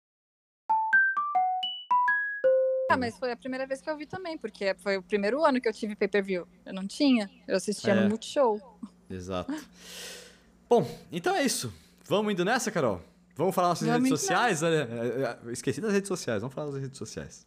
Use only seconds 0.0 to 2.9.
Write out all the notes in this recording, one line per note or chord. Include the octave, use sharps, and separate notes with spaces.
A5
G6
D6
F#5
F#7
B5
G#6
C5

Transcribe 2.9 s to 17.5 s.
né? mas foi a primeira vez que eu vi também, porque foi o primeiro ano que eu tive pay-per-view. Eu não tinha, eu assistia É. no Multishow. Exato. Bom, então é isso. Vamos indo nessa, Carol? Vamos falar nossas redes sociais? Olha, é, é, Esqueci das redes sociais, vamos falar das redes sociais.